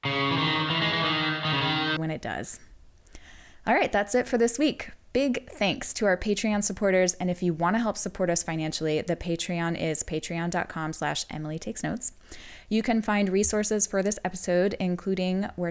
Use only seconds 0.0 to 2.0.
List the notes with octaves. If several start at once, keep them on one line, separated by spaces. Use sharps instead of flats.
C#3
E3
D#3
E3
G#3
E3
D#3
D#3
C#3
D#3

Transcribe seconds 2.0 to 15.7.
when it does. All right, that's it for this week. Big thanks to our Patreon supporters. And if you want to help support us financially, the Patreon is patreon.com slash Emily Takes Notes. You can find resources for this episode, including where